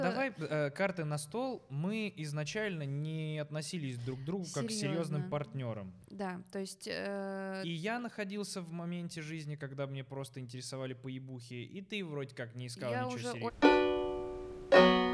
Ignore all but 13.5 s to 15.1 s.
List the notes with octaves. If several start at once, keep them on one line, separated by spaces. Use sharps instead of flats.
D4 F#4 B4
F#3 B3 F#4 C#5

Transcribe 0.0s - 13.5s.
Давай э, карты на стол. Мы изначально не относились друг к другу как к серьезным Серьезно. партнерам. Да, то есть... э, И я находился в моменте жизни, когда мне просто интересовали поебухи, и ты вроде как не искал Я ничего уже серьезного.